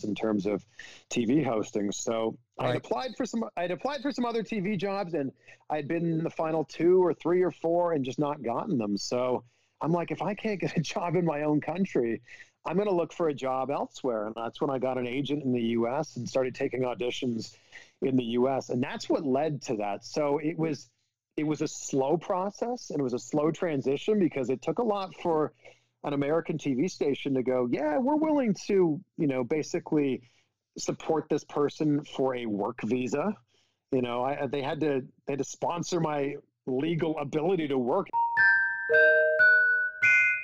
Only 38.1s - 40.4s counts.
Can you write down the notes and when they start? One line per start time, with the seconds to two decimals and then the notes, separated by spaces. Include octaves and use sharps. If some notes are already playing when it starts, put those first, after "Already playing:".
38.13 A#5
38.37 G6 A6
38.89 A#4 D#5 G6
39.39 F#6
40.02 F#6 C7 D7 D#7